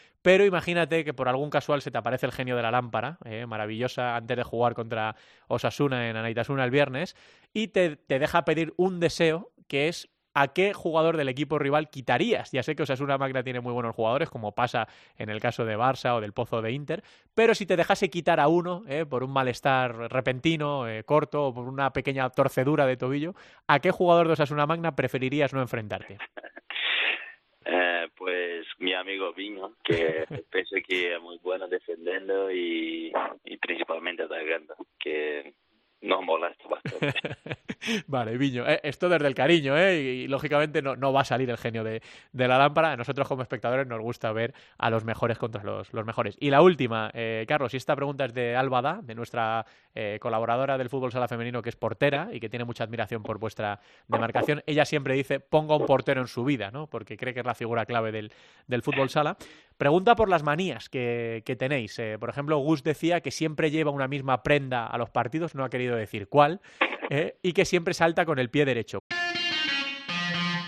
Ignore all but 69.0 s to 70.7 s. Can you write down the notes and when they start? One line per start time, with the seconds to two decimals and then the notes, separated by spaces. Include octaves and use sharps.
69.11 F4
69.36 F4
69.52 D#4
69.69 C#4
70.10 F3
70.35 F3